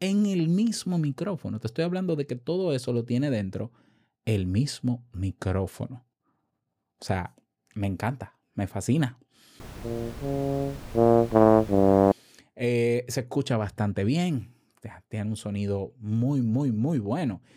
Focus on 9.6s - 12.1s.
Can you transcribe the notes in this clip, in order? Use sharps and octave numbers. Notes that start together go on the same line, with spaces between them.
A#2
C#3
A#2
A2
G2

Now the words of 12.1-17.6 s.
Eh, se escucha bastante bien. Tiene un sonido muy, muy, muy bueno.